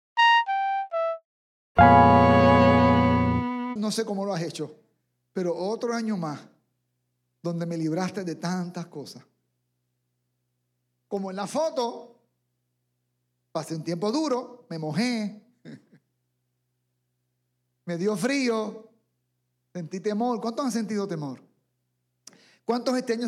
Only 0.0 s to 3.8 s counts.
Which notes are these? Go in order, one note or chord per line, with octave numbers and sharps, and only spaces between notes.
A#5
G5
E5
F2 A#2 G#3 B3 C#5 F5 G#5 B5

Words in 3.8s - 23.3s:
no sé cómo lo has hecho, pero otro año más donde me libraste de tantas cosas. Como en la foto, pasé un tiempo duro, me mojé, me dio frío, sentí temor. ¿Cuántos han sentido temor? ¿Cuántos este año